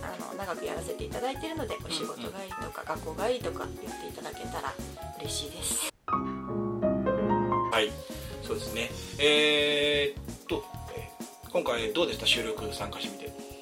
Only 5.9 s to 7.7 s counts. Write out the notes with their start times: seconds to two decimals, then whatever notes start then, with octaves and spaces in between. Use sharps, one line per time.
6.08 D#6
6.13 C2 C#6
6.47 A#2 G#3
6.82 C2 D#5
7.06 C5
7.18 A#2 G#3
7.29 A#5
7.52 C6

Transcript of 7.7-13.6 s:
はい。そうですね。えー、っとえー今回どうでした？収録参加してみて。